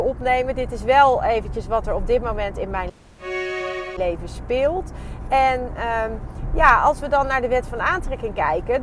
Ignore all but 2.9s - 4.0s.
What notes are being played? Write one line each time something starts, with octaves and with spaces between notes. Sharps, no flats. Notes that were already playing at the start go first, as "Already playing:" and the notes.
F#4 C#5 D#5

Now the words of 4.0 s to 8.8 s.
leven speelt. En um, ja, als we dan naar de wet van aantrekking kijken,